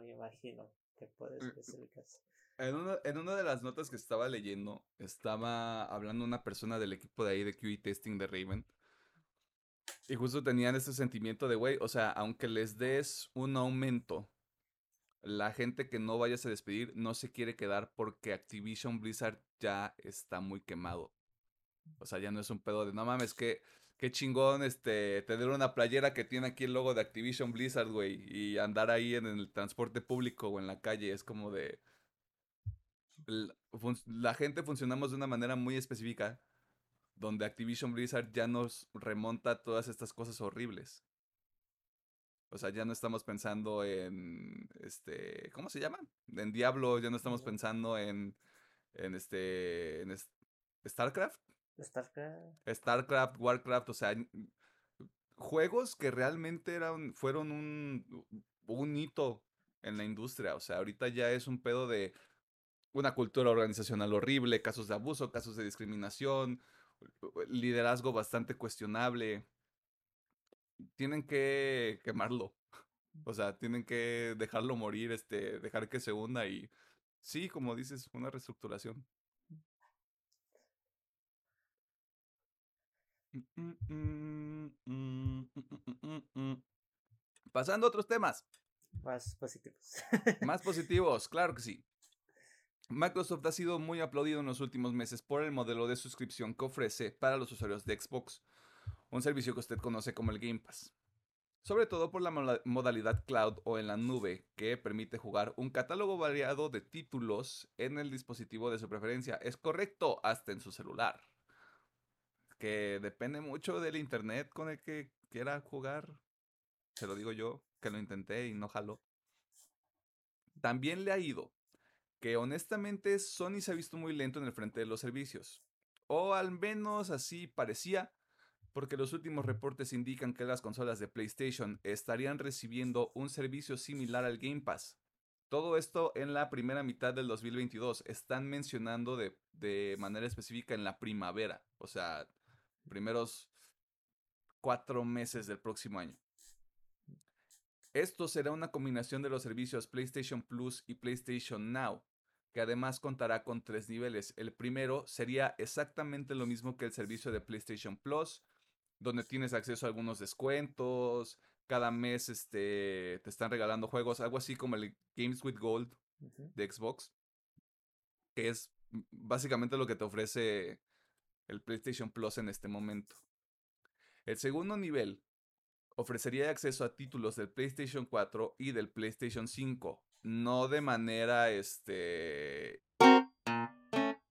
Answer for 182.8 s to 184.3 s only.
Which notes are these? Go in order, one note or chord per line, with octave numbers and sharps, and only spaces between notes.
C4 F#4 A#4
A#2
A3 C#4